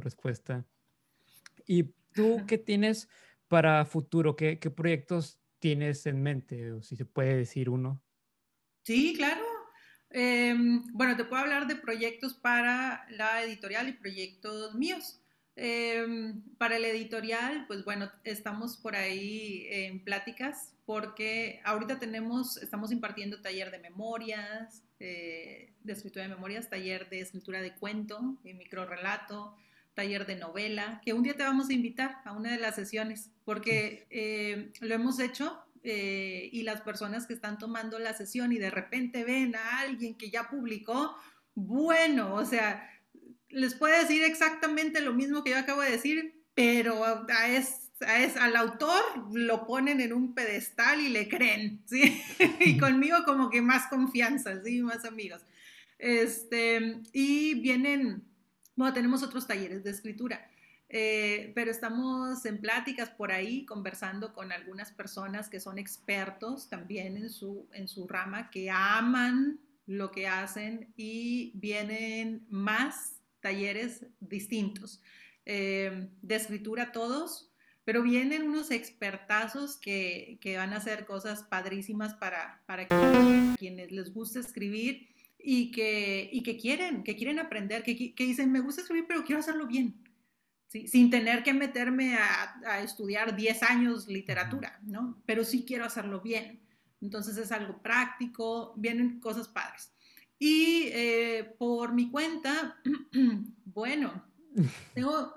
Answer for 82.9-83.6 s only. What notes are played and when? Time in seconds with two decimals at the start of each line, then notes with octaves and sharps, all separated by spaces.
82.91 F3
83.02 C4
83.14 B3